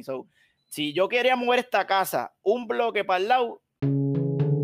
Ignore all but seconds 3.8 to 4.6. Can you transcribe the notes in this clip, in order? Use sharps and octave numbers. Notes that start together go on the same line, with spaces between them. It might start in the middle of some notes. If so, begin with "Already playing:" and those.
C#3
E3
D3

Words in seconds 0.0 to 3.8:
So, si yo quería mover esta casa un bloque para el lado,